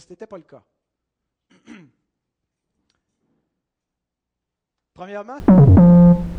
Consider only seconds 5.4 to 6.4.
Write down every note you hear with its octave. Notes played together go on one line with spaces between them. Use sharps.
F#3
C#3
F#2
F3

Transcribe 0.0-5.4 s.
ce n'était pas le cas. Premièrement,